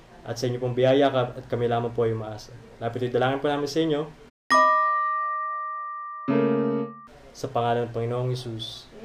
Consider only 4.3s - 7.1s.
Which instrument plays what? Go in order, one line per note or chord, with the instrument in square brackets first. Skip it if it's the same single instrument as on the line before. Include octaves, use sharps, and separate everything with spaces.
[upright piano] D#5 B5 [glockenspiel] D6 A#6
[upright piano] C#3 A3 A#3